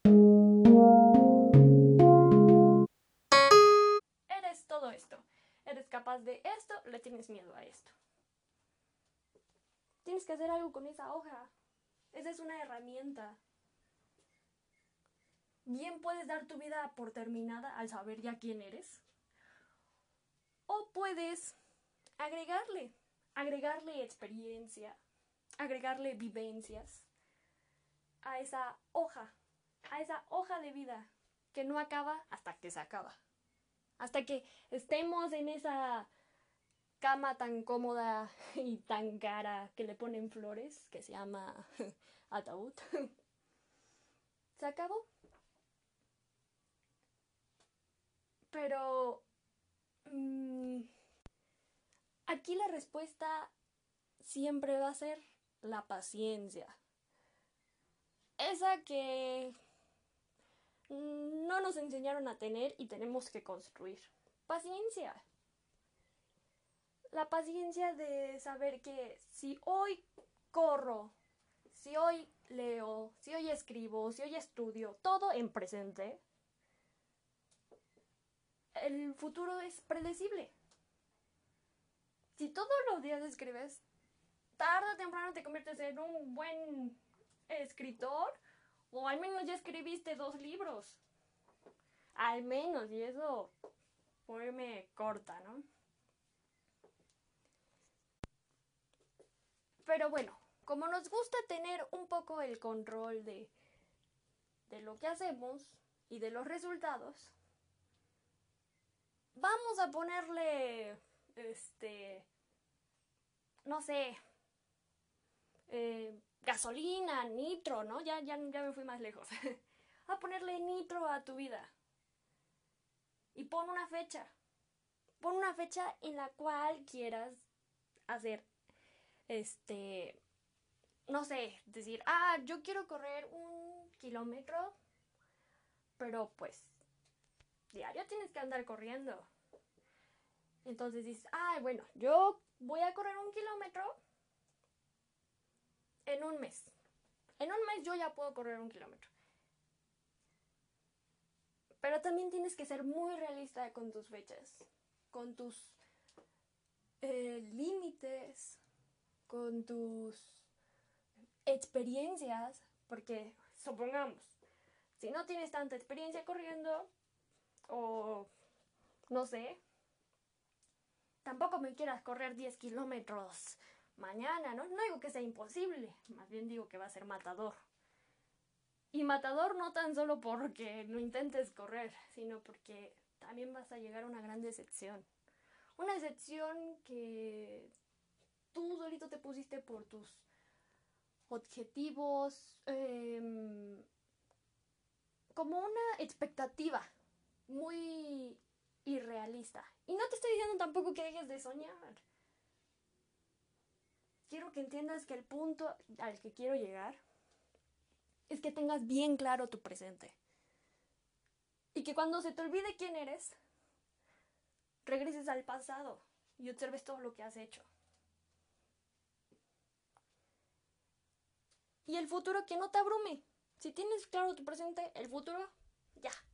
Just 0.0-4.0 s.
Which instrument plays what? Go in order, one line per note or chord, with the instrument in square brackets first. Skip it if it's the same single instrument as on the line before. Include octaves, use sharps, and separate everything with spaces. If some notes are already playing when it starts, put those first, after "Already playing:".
[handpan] G#3
A#3
C4
C#3
F4
G#3
F4
[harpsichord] C#4
G#4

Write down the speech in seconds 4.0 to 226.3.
eres todo esto, eres capaz de esto, le tienes miedo a esto. Tienes que hacer algo con esa hoja. Esa es una herramienta bien puedes dar tu vida por terminada al saber ya quién eres. O puedes agregarle, agregarle experiencia, agregarle vivencias a esa hoja, a esa hoja de vida que no acaba hasta que se acaba. Hasta que estemos en esa cama tan cómoda y tan cara que le ponen flores, que se llama ataúd. ¿Se acabó? Pero... Mm, aquí la respuesta siempre va a ser la paciencia. Esa que no nos enseñaron a tener y tenemos que construir. Paciencia. La paciencia de saber que si hoy corro, si hoy leo, si hoy escribo, si hoy estudio, todo en presente, el futuro es predecible. Si todos los días escribes, tarde o temprano te conviertes en un buen escritor o al menos ya escribiste dos libros. Al menos, y eso me corta, ¿no? Pero bueno, como nos gusta tener un poco el control de, de lo que hacemos y de los resultados, vamos a ponerle, este, no sé, eh, gasolina, nitro, ¿no? Ya, ya, ya me fui más lejos. a ponerle nitro a tu vida. Y pon una fecha. Pon una fecha en la cual quieras hacer, este, no sé, decir, ah, yo quiero correr un kilómetro, pero pues diario tienes que andar corriendo. Entonces dices, ay, bueno, yo voy a correr un kilómetro en un mes. En un mes yo ya puedo correr un kilómetro. Pero también tienes que ser muy realista con tus fechas, con tus eh, límites, con tus experiencias, porque supongamos, si no tienes tanta experiencia corriendo, o no sé, tampoco me quieras correr 10 kilómetros mañana, ¿no? No digo que sea imposible, más bien digo que va a ser matador. Y matador no tan solo porque no intentes correr, sino porque también vas a llegar a una gran decepción. Una decepción que tú solito te pusiste por tus objetivos, em, como una expectativa muy irrealista. Y no te estoy diciendo tampoco que dejes de soñar. Quiero que entiendas que el punto al que quiero llegar es que tengas bien claro tu presente. Y que cuando se te olvide quién eres, regreses al pasado y observes todo lo que has hecho. Y el futuro que no te abrume. Si tienes claro tu presente, el futuro ya,